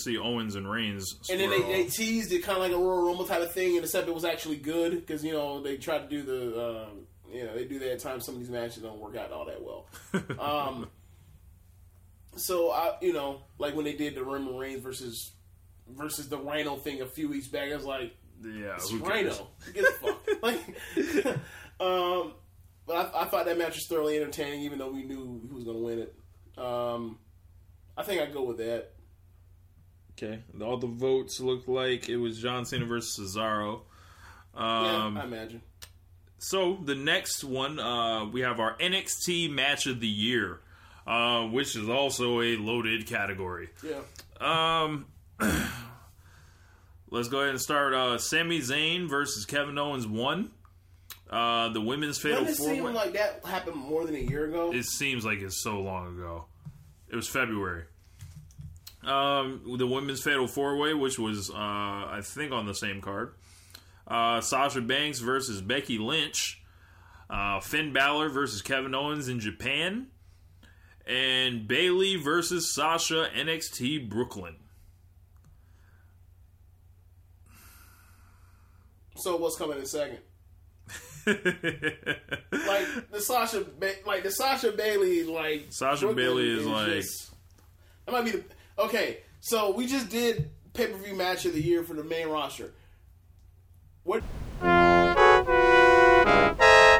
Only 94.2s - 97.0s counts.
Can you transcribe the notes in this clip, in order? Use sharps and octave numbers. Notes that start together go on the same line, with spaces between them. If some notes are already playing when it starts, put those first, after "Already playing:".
F2 F4
F#4 G#4 A4 B4 C#5
F4 F#4 B4
C#2 G2 G#3 E4 D#5 F5
A4 C5 D#5 E5 G#5 A#5